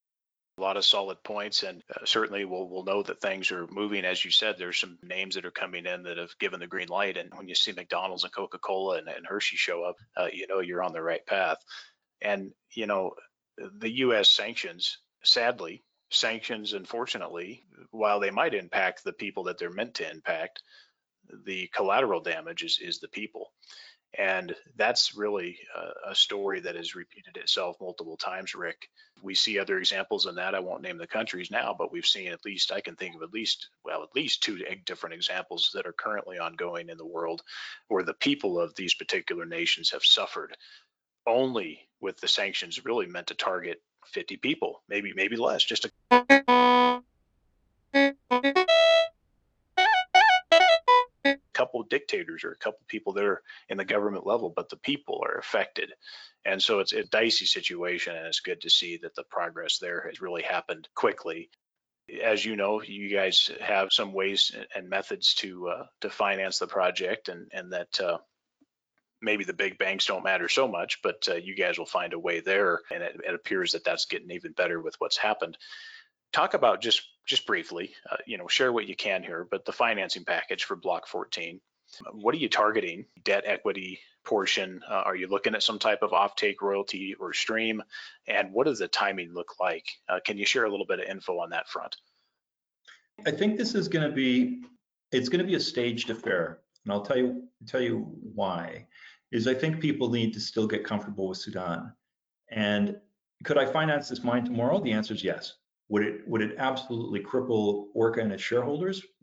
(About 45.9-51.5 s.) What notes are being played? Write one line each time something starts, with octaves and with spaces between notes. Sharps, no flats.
B3
C#4
B3
C#4
B3
C#4
F#4
E5
F#5
A5
F#5
F#5
A5
F#5
E5
F#5
E5
B4
C#4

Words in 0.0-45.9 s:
A lot of solid points and uh, certainly we'll, we'll know that things are moving. As you said there's some names that are coming in that have given the green light and when you see mcdonald's and coca-cola and, and hershey show up uh, you know you're on the right path. And you know the us sanctions sadly sanctions unfortunately while they might impact the people that they're meant to impact the collateral damage is, is the people and that's really a, a, story that has repeated itself multiple times, Rick. We see other examples in that. I won't name the countries now, but we've seen at least, I can think of at least, well, at least two different examples that are currently ongoing in the world where the people of these particular nations have suffered only with the sanctions really meant to target 50 people, maybe maybe less, just a